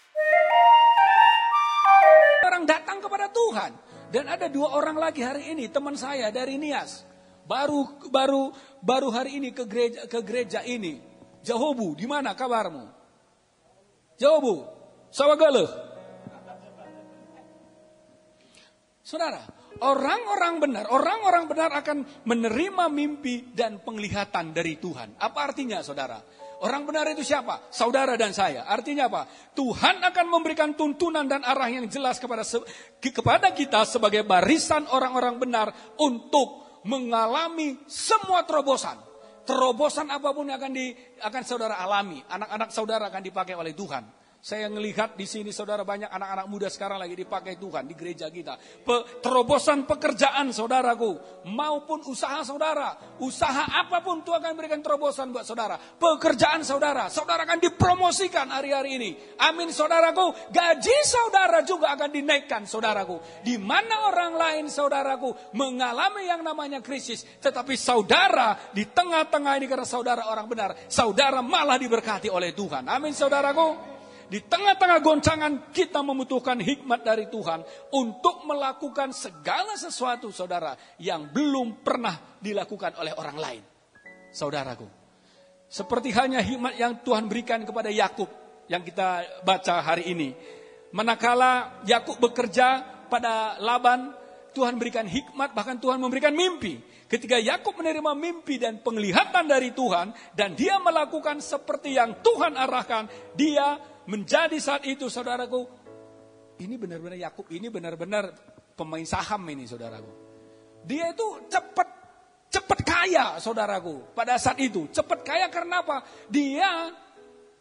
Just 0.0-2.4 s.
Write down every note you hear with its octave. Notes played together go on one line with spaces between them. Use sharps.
D#5
F5
A#5
G5
A5
A#5
D6
G5
D#5
D5